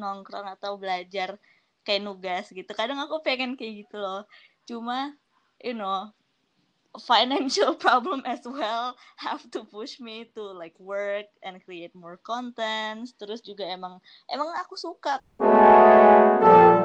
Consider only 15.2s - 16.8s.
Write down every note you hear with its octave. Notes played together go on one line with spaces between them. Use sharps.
G#3 A3 B3 C#4 F#4 G#4
A#2 F3 G3 G4 A4